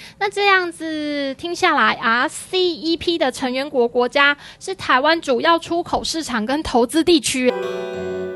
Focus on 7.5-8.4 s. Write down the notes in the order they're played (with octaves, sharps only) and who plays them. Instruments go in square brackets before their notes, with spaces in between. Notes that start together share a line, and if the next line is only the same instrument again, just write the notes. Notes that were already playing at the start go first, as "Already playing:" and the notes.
Already playing: [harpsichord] F#3 [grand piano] G4 B4
[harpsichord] A3
F#2